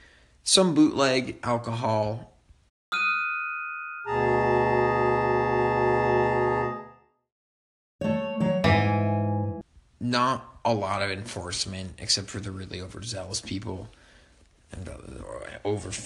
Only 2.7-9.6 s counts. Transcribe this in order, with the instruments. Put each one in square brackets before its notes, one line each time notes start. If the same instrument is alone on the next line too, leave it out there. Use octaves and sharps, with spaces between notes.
[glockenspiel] D#6 F6 F#6 D#7
[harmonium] D2 B2 G#4 A5 A#5
[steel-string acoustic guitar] A3 C#5
F#3 C#5
[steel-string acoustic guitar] G#2 G#5 [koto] E3